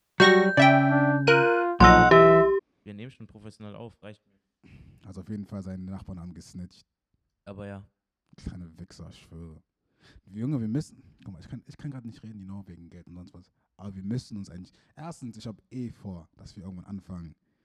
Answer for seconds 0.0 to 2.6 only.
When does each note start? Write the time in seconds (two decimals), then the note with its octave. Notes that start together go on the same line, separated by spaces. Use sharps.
0.20 F#3 G3 F#4 C#6 G6 A#6
0.57 C#3 D5 E5 G5
0.90 D4
1.27 F4 A#4 F#6 D#7
1.80 B1 A#2 F3 D#5 F#5 C6 E6
2.11 E3 G4 E5